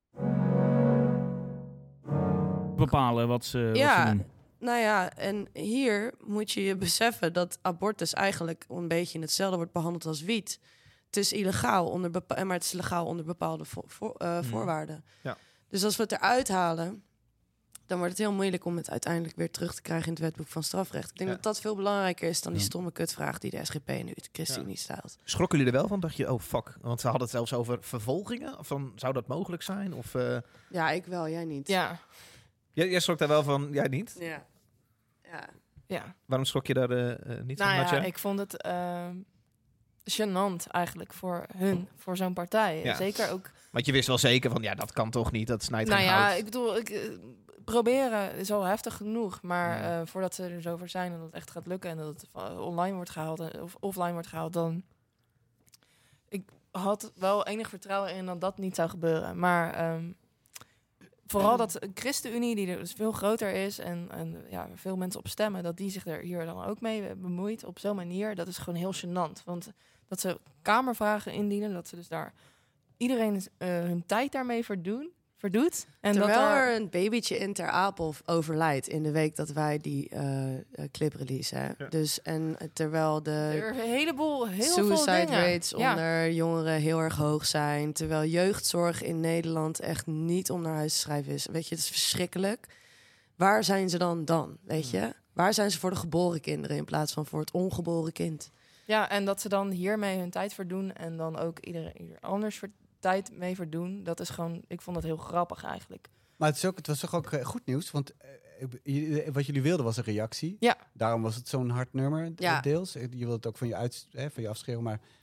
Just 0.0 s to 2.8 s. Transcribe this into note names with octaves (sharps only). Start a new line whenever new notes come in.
C#2 C#3 F#3 G#3 A#3 B3
A1 F#2 D3 D#3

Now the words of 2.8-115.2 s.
bepalen wat ze, wat Ja. ze doen. Nou ja, en hier moet je je beseffen dat abortus eigenlijk een beetje in hetzelfde wordt behandeld als wiet. Het is illegaal, onder bepa- maar het is legaal onder bepaalde vo- voor- eh, voorwaarden. Ja. Dus als we het eruit halen, dan wordt het heel moeilijk om het uiteindelijk weer terug te krijgen in het wetboek van strafrecht. Ik denk Ja. dat dat veel belangrijker is dan die stomme kutvraag die de SGP nu de ChristenUnie stelt. Schrokken jullie er wel van? Dacht je, oh fuck. Want ze hadden het zelfs over vervolgingen. Of van, zou dat mogelijk zijn? Of, eh, Ja, ik wel, jij niet. Ja, jij, jij schrok daar wel van, jij niet? Ja. ja. ja. Waarom schrok je daar eh, eh, niet Nou van, ja, ik vond het ehm gênant eigenlijk voor hun, voor zo'n partij. Ja. Zeker ook Want je wist wel zeker van, ja, dat kan toch niet. Dat snijdt nou ja, hout. ik bedoel, ik, eh, proberen is al heftig genoeg. Maar Ja. eh, voordat ze er zover zijn en dat het echt gaat lukken... en dat het online wordt gehaald en- of offline wordt gehaald... dan... Ik had wel enig vertrouwen in dat dat niet zou gebeuren. Maar ehm, vooral dat ChristenUnie, die er dus veel groter is... en, en ja, veel mensen op stemmen... dat die zich er hier dan ook mee bemoeit op zo'n manier... dat is gewoon heel gênant. Want dat ze kamervragen indienen... dat ze dus daar iedereen eh, hun tijd daarmee verdoen, verdoet. En Terwijl dat er een babytje in Ter Apel overlijdt in de week dat wij die eh, eh, clip releasen. Ja. Dus en terwijl de er een heleboel, heel veel suicide rates Ja. onder jongeren heel erg hoog zijn, terwijl jeugdzorg in Nederland echt niet om naar huis te schrijven is. Weet je, het is verschrikkelijk. Waar zijn ze dan dan? Weet je? Waar zijn ze voor de geboren kinderen in plaats van voor het ongeboren kind? Ja, en dat ze dan hiermee hun tijd verdoen en dan ook iedereen ieder anders voor tijd mee verdoen. Dat is gewoon, ik vond dat heel grappig eigenlijk. Maar het, is ook, het was toch ook eh, goed nieuws? Want eh, je- wat jullie wilden was een reactie. Ja. Daarom was het zo'n hard nummer eh, Ja. deels. Je wilde het ook van je, uit, hè, van je afschreeuwen. Maar